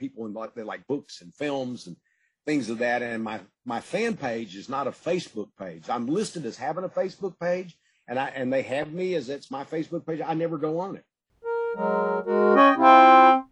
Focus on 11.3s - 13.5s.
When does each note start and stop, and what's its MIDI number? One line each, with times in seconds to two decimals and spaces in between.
11.45 11.73 70
11.75 12.19 54
11.75 12.19 56
11.75 12.19 70
12.26 12.54 56
12.26 12.54 66
12.26 12.54 70
12.55 12.70 61
12.55 12.74 75
12.55 12.74 79
12.77 13.36 60
12.77 13.29 64
12.77 13.29 65